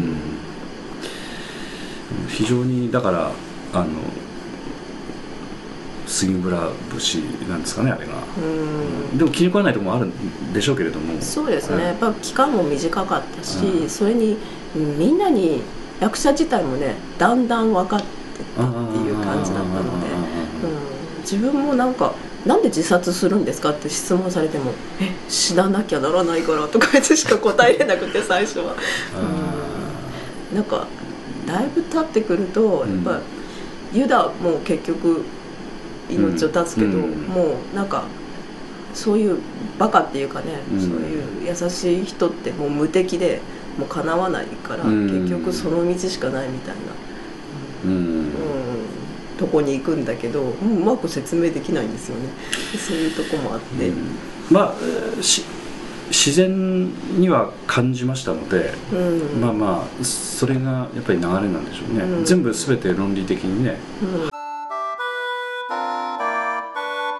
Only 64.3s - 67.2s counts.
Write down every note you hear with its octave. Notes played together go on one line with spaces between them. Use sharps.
D4 E6
G4 E5
B4
C4 D4 F4 A#4
A#3 E4 D5 G5
D4 B4 C#6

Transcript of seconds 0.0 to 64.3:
うん非常にだからあの杉村節なんですかねあれが、うん。でも気に食わないところもあるんでしょうけれども。そうですね、うんやっぱ期間も短かったし、うん。それにうんみんなに役者自体もねだんだん分かってったっていう感じだったので、うん、自分もなんか「なんで自殺するんですか?」って質問されても「え死ななきゃならないから」とか言ってしか答えれなくて最初は。うん。なんかだいぶ経ってくるとやっぱ、ユダも結局命を絶つけど、うん。もうなんかそういうバカっていうかね、うん。そういう優しい人ってもう無敵でもうかなわないから、うん。結局その道しかないみたいな、うん。うん、とこに行くんだけどもううまく説明できないんですよね。そういうとこもあって、うん。まあ自然には感じましたので、うん。まあまあそれがやっぱり流れなんでしょうね、うん。全部全て論理的にね、うん。